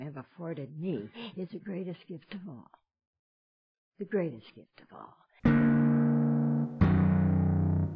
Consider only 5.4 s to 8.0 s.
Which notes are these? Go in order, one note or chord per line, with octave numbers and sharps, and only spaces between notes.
D3 A#3
F#2 D#3 F#3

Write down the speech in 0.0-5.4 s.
have afforded me is the greatest gift of all. The greatest gift of all.